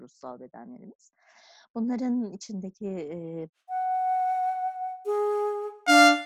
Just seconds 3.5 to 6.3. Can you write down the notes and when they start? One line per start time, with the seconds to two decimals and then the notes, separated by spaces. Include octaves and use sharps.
3.69 F#5
5.05 G#4
5.87 D4 F5